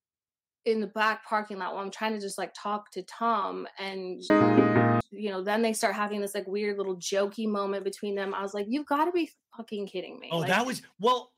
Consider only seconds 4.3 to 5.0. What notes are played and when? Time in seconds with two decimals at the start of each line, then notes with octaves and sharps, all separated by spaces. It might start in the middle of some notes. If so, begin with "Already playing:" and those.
Already playing: G#3 D#4
4.40 A#2
4.57 G#3
4.75 A#2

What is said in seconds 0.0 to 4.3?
in the back parking lot while i'm trying to just like talk to tom and